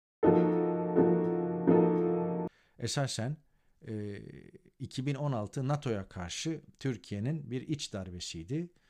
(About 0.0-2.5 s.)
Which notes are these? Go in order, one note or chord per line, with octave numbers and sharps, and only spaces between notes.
F3 A#3 D#4 F#4 A4
F3 A#3 D#4 F#4 A4
F3 A#3 D#4 F#4 A4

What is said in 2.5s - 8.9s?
Esasen 2016 NATO'ya karşı Türkiye'nin bir iç darbesiydi